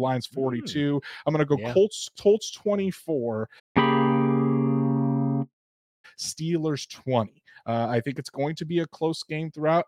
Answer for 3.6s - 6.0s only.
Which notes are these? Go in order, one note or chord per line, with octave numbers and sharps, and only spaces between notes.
C#3 A#3 G4 G#4 B5